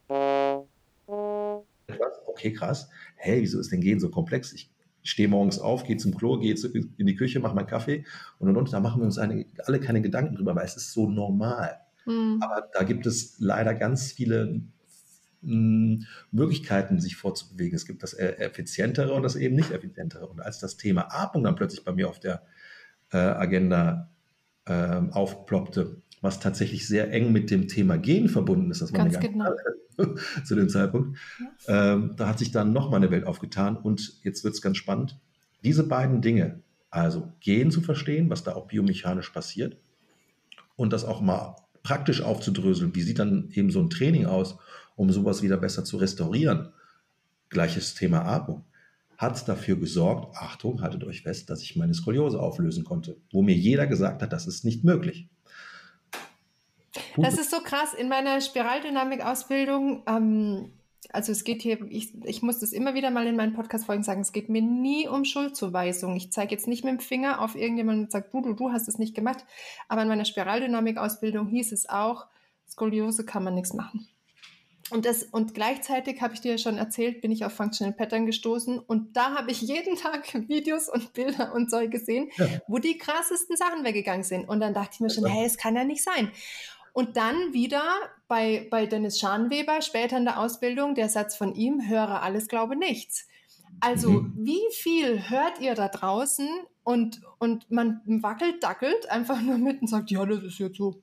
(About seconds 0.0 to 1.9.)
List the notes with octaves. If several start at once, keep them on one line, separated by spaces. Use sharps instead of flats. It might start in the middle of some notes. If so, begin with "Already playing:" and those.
C#3
G#3